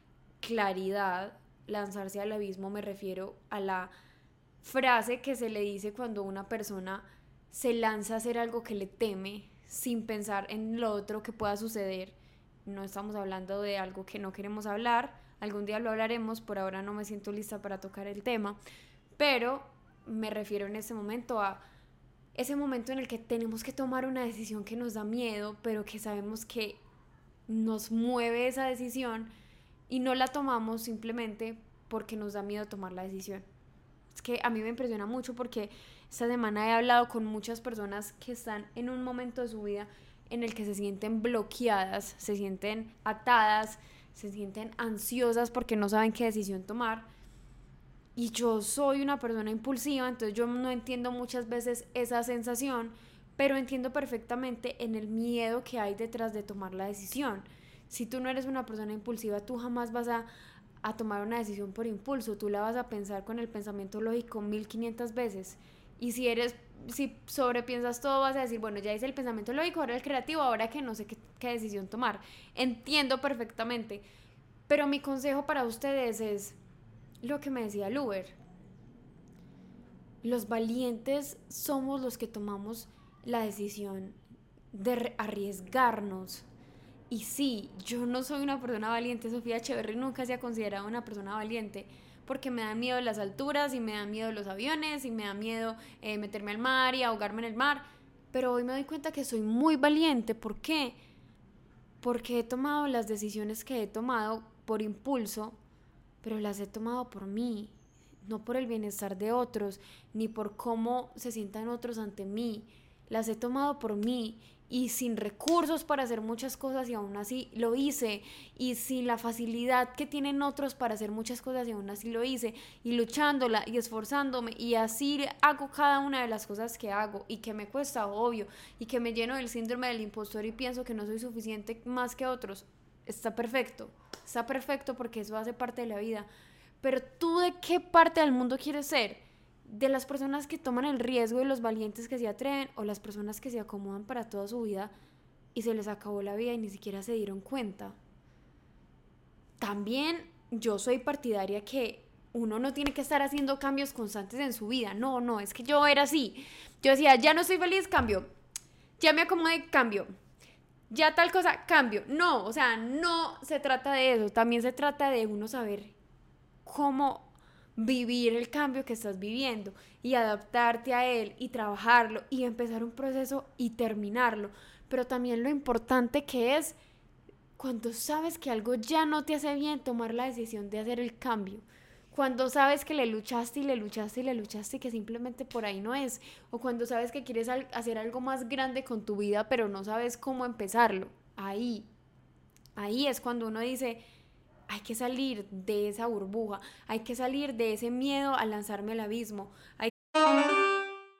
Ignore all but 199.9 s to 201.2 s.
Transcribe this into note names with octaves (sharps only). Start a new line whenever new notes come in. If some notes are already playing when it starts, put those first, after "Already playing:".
D#4
C#4
D4
G4